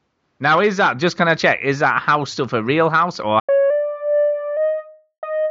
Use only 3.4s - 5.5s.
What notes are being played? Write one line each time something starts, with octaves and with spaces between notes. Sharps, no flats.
C#5
D5
D#5
D#5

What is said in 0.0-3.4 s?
Now, is that, just can I check, is that house stuff a real house or